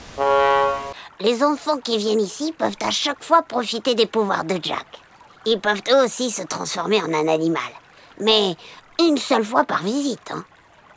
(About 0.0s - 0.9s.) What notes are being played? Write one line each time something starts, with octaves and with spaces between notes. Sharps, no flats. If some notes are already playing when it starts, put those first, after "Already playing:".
C#3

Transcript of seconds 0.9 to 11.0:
Les enfants qui viennent ici peuvent à chaque fois profiter des pouvoirs de Jack. Ils peuvent eux aussi se transformer en un animal. Mais une seule fois par visite, hein.